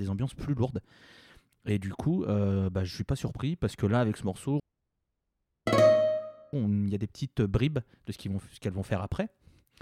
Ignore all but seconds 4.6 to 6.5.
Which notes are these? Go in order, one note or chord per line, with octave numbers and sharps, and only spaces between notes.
E5
C#5
D#5